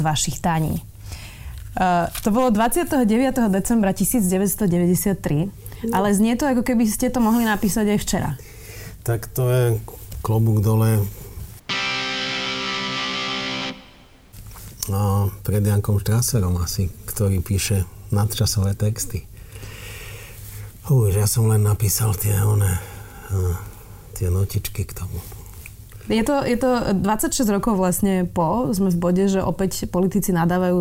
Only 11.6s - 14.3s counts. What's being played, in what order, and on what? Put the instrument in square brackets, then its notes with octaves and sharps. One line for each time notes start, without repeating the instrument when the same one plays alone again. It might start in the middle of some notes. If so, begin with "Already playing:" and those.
[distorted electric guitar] G3 C4